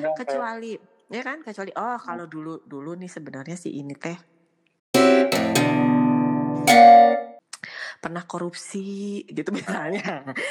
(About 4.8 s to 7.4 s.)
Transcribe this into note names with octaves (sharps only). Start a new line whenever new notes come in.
C4 C#4 E4 F#4 G4
F2 A2
E2 B2 D3
A#3 C4 C#4 D5 F5 F#5